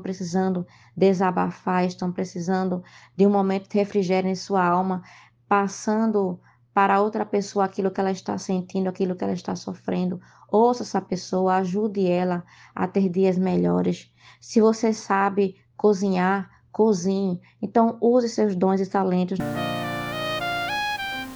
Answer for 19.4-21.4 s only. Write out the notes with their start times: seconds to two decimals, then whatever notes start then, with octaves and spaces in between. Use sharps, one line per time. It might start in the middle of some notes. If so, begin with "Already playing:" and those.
Already playing: A#2 D3
19.55 F3 D#5
19.84 D5
20.13 D#5
20.41 F5
20.69 G#5
20.98 G5
21.12 C4